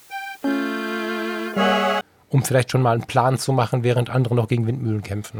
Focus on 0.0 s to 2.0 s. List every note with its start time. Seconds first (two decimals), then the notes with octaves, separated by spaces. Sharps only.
0.11 G5
0.44 A3 C#4 F4 G6
1.56 G3 A#3 G#4 C#5 D#5 E5 F#5